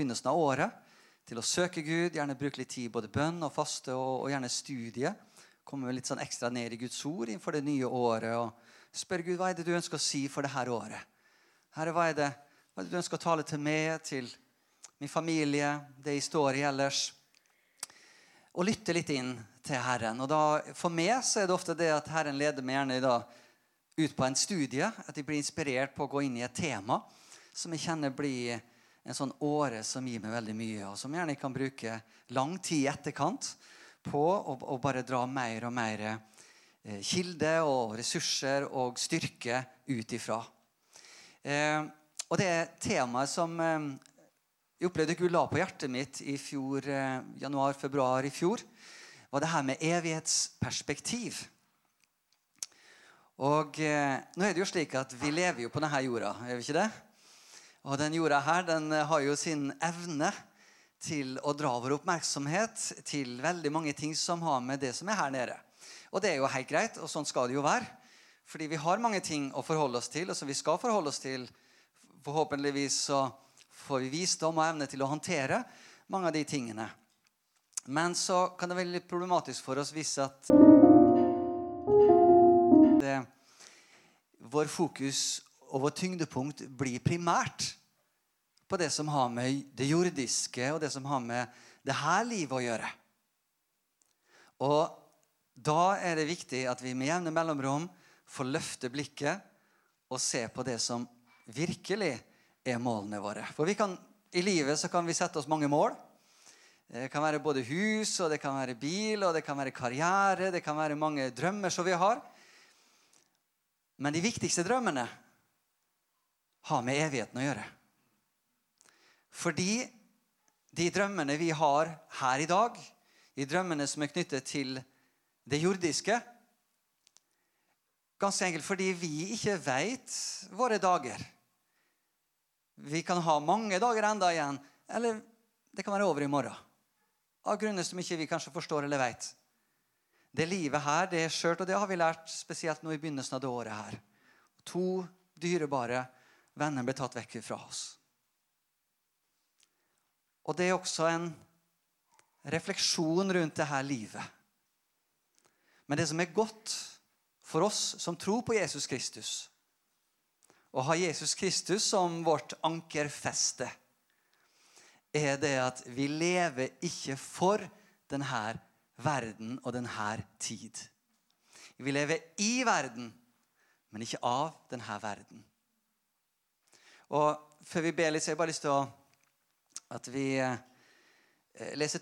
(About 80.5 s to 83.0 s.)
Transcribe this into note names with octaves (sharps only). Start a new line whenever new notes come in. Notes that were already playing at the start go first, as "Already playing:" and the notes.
Already playing: C4 D4 D#4
D#4
F4
G#4
F4
F4
D#4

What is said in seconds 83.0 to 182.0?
eh, vår fokus og vår tyngdepunkt blir primært på det som har med det jordiske og det som har med det her livet å gjøre. Og da er det viktig at vi med jevne mellomrom får løfte blikket og se på det som virkelig er målene våre. For kan, i livet så kan vi sette oss mange mål. Det kan være både hus, og det kan være bil, og det kan være karriere. Det kan være mange drømmer som vi har. Men de viktigste drømmene har med evigheten å gjøre. Fordi de drømmene vi har her i dag, i drømmene som er knyttet til det jordiske. Ganske enkelt fordi vi ikke veit våre dager. Vi kan ha mange dager enda igjen, eller det kan være over i morgen. Av grunner som ikke vi kanskje forstår eller veit. Det livet her det er skjørt, og det har vi lært spesielt nå i begynnelsen av det året her. To dyrebare venner ble tatt vekk fra oss. Og det er også en refleksjon rundt dette livet. Men det som er godt for oss som tror på Jesus Kristus, og har Jesus Kristus som vårt ankerfeste, er det at vi lever ikke for denne verden og denne tid. Vi lever i verden, men ikke av denne verden. Og Før vi ber litt, så har jeg bare lyst til å, at vi eh, lese